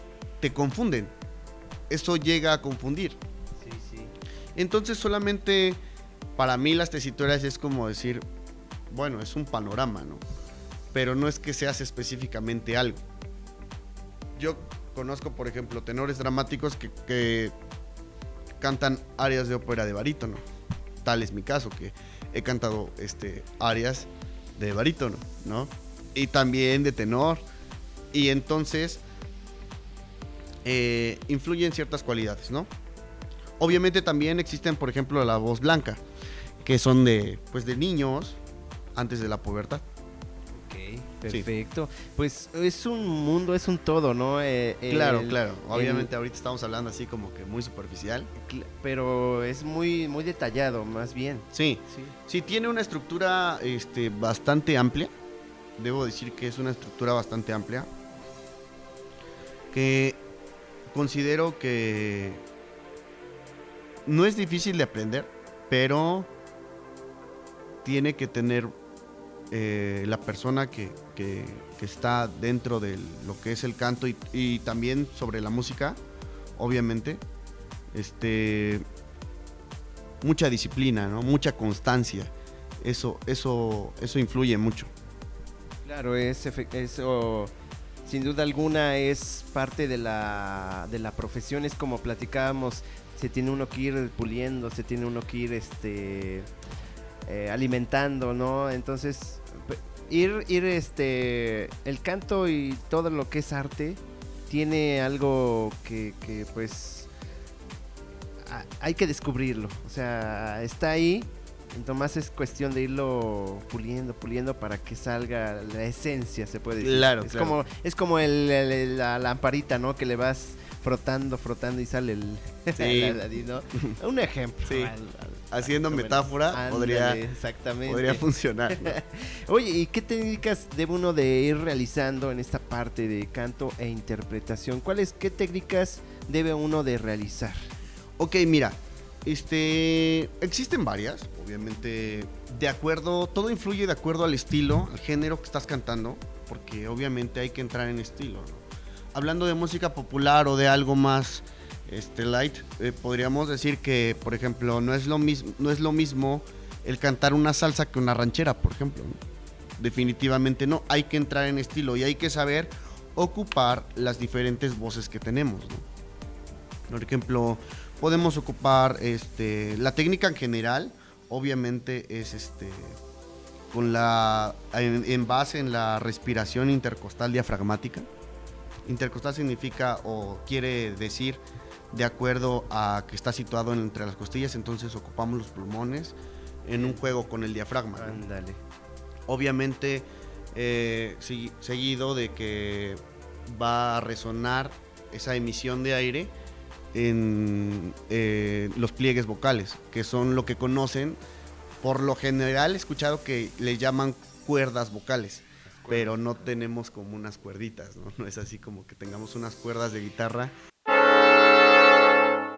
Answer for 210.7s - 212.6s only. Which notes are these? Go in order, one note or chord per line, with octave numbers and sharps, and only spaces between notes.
G#2 C#4 A4